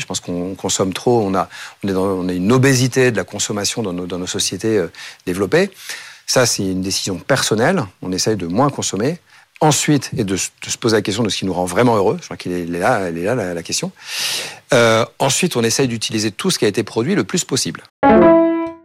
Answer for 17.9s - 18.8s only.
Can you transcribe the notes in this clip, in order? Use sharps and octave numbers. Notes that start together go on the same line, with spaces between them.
C#4
A3
F3
E4